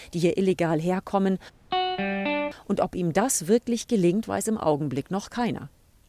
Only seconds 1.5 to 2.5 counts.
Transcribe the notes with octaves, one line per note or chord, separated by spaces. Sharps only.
F#4
G3
D4